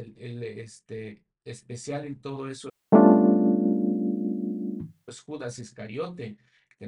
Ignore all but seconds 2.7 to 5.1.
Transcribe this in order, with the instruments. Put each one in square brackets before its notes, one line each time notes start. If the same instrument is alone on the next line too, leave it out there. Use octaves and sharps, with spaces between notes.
[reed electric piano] G3 A3 B3 C#4 D4 F4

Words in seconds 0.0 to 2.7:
el, este, especial en todo eso